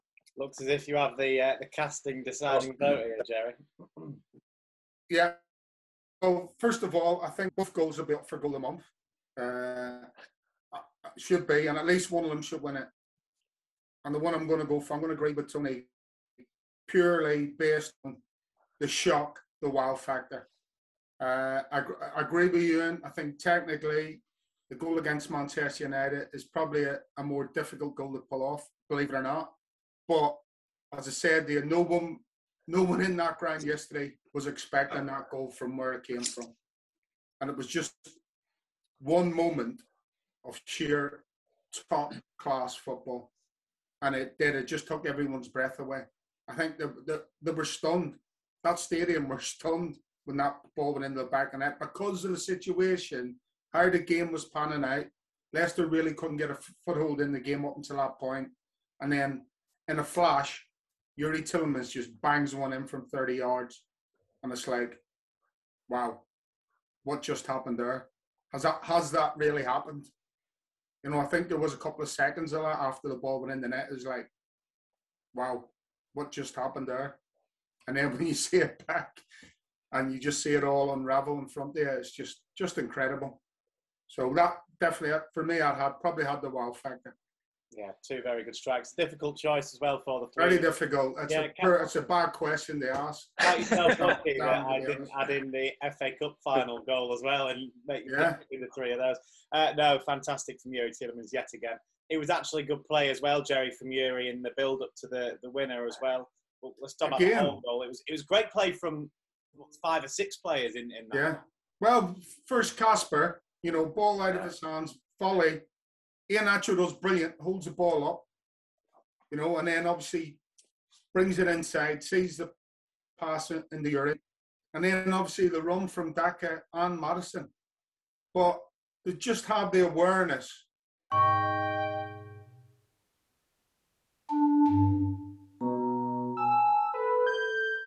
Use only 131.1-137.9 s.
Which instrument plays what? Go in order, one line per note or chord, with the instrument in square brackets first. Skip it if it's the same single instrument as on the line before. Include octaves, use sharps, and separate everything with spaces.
[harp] G#2 B2 [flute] D#5 [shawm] G5 [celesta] C#6
[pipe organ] D4
G2
[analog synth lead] B2 [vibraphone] A#5
[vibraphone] G#5 A5 [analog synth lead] E6
[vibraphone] A4 [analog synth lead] B4
[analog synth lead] G6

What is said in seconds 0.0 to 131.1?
Looks as if you have the uh, the casting deciding vote here, Jerry. Yeah, well, first of all, I think both goals will be up for goal of the month. Uh, should be, and at least one of them should win it. And the one I'm going to go for, I'm going to agree with Tony, purely based on the shock, the wow factor. Uh, I, I, agree with you, and I think technically the goal against Manchester United is probably a, a, more difficult goal to pull off, believe it or not. But as I said, the no one, no one in that ground yesterday was expecting that goal from where it came from. And it was just one moment of sheer top class football. And it did, it just took everyone's breath away. I think they, they, they were stunned. That stadium were stunned when that ball went into the back of net because of the situation, how the game was panning out. Leicester really couldn't get a foothold in the game up until that point. and then in a flash, Youri Tielemans just bangs one in from 30 yards, and it's like, wow, what just happened there? Has that has that really happened? You know, I think there was a couple of seconds of that after the ball went in the net. It was like, wow, what just happened there? And then when you see it back, and you just see it all unravel in front of you, it's just just incredible. So that definitely for me, I'd had probably had the wow factor. Yeah, two very good strikes. Difficult choice as well for the three. Very difficult. It's, yeah, a, it's a bad question they ask. Yourself I didn't add in the FA Cup final goal as well and make yeah. the three of those. Uh, no, fantastic from Youri Tielemans yet again. It was actually good play as well, Jerry, from Youri in the build up to the, the winner as well. well let's talk again. about the goal. It was it was great play from five or six players in, in that. Yeah. Well, first Kasper, you know, ball out yeah. of his hands, volley Iheanacho does brilliant, holds the ball up, you know, and then obviously brings it inside, sees the pass in the urine, and then obviously the run from Daka and Maddison. But they just have the awareness